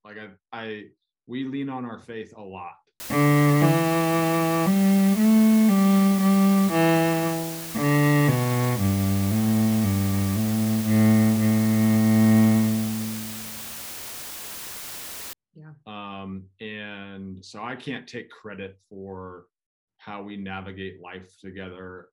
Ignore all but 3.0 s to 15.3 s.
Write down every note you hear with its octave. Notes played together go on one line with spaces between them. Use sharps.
D3
E3
G3
A3
G3
G3
E3
D3
B2
G2
A2
G2
A2
A2
A2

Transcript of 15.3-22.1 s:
Yeah. Um, and so I can't take credit for how we navigate life together.